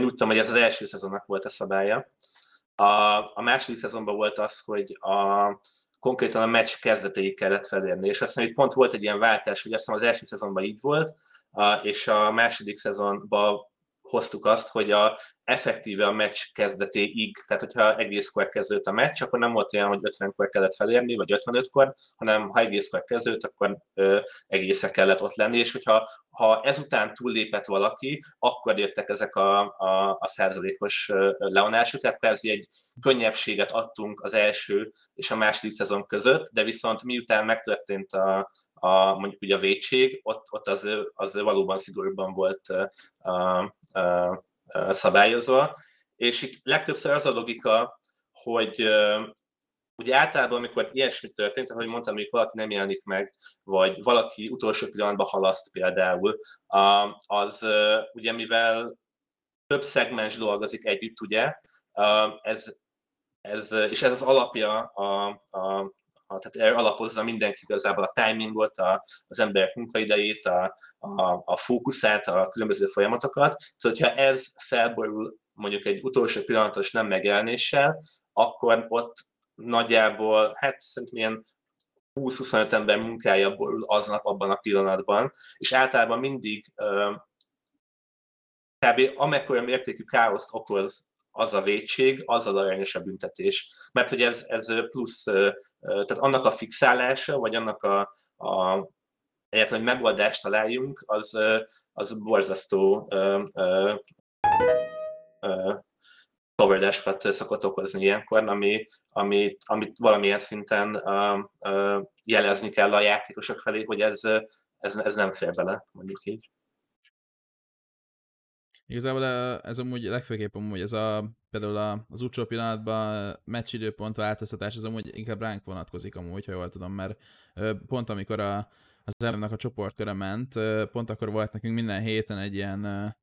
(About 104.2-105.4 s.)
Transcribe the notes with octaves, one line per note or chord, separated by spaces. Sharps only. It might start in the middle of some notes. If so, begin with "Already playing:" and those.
G#5
A5
B4
D#5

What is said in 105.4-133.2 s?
tovardásokat szokott okozni ilyenkor, ami, ami, amit valamilyen szinten jelezni kell a játékosok felé, hogy ez, ez, ez nem fér bele, mondjuk így. Igazából ez amúgy legfőképp amúgy ez a, például az utolsó pillanatban meccsidőpont változtatás, ez amúgy inkább ránk vonatkozik amúgy, ha jól tudom, mert pont amikor a, az embernek a csoportköre ment, pont akkor volt nekünk minden héten egy ilyen,